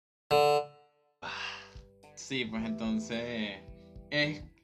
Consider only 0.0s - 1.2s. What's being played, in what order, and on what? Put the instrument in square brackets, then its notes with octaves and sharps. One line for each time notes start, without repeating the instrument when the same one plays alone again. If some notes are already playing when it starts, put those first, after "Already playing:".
[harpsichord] D3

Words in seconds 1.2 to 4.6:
Ah. Sí, pues entonces... Es,